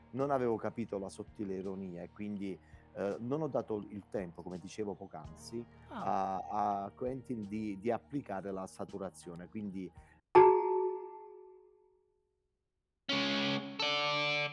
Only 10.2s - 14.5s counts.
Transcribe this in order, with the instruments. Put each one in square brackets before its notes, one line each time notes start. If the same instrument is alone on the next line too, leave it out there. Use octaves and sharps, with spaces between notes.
[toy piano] F#4 G#4 A5 A#5
[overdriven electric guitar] G#3 C#4
A4 D5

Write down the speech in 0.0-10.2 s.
Non avevo capito la sottile ironia e quindi eh, non ho dato il tempo, come dicevo poc'anzi, Ah, a, a Quentin di, di applicare la saturazione, quindi eh,